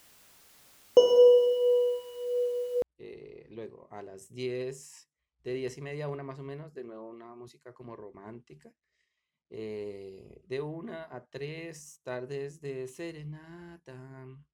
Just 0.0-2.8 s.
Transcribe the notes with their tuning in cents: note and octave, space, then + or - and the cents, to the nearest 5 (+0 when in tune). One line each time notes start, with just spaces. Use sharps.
B4 -15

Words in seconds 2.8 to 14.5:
Eh, luego a las 10, de 10 y media una más o menos, de nuevo una música como romántica. Eh, de una a tres tardes de serenata.